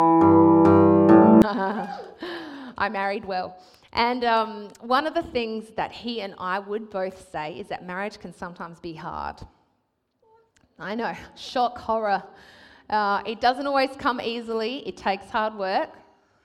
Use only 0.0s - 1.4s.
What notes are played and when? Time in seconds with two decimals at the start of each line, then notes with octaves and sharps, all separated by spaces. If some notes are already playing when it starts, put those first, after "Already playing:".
Already playing: E3
0.21 G2
0.65 G2
1.09 A2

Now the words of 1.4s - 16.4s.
I married well. And um, one of the things that he and I would both say is that marriage can sometimes be hard. I know, shock, horror. Uh, it doesn't always come easily, it takes hard work.